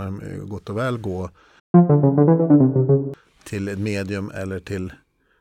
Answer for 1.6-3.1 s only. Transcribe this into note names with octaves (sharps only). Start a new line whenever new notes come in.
F3
D3
C#3
D3
E3
E3
D3
C3
C3
C#3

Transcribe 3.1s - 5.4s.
till ett medium eller till